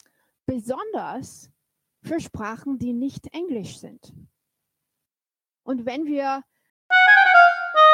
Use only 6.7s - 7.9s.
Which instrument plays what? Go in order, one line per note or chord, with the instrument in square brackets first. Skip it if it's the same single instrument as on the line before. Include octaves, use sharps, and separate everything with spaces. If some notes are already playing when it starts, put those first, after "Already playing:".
[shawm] F#5
G#5
G5
F#5
F5
D#5